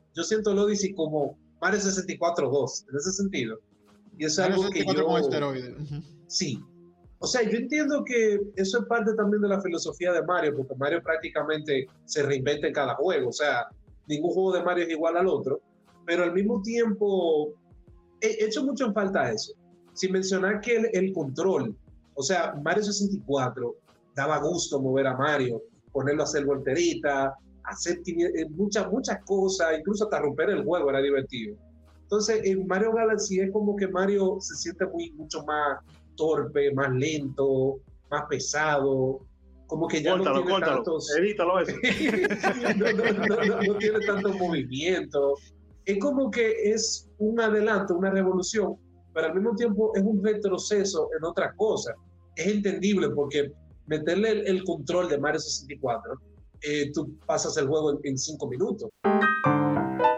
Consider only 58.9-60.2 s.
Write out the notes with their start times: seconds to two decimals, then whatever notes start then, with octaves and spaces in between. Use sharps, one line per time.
59.04 G#3 A3 G4
59.21 D#6 G6 A#6
59.44 G#2 D3 C5 D6
59.76 C2
59.99 B4 D#5 A5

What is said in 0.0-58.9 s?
Yo siento el Odyssey como Mario 64 2, en ese sentido. Y es algo que yo... Sí. O sea, yo entiendo que eso es parte también de la filosofía de Mario, porque Mario prácticamente se reinventa en cada juego. O sea, ningún juego de Mario es igual al otro, pero al mismo tiempo he hecho mucho en falta eso. Sin mencionar que el, control, o sea, Mario 64 daba gusto mover a Mario, ponerlo a hacer volterita, hacer eh, muchas, muchas cosas, incluso hasta romper el juego era divertido. Entonces, en Mario Galaxy es como que Mario se siente muy, mucho más torpe, más lento, más pesado, como que ya no tiene tantos... Evítalo eso. no, tiene tantos movimientos. Es como que es un adelanto, una revolución, pero al mismo tiempo es un retroceso en otras cosas. Es entendible porque meterle el, control de Mario 64, eh, tú pasas el juego en, cinco minutos.